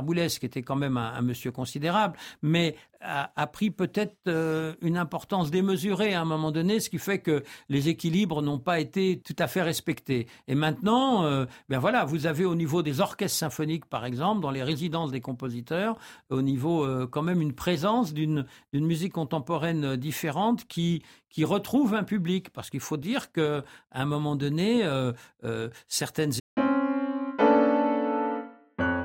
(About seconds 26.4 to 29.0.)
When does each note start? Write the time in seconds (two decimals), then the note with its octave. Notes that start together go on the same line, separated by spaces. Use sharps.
26.57 C4 C#4
27.39 A#3 C#4 D4 A4 B4
28.79 F2 C#5 F#6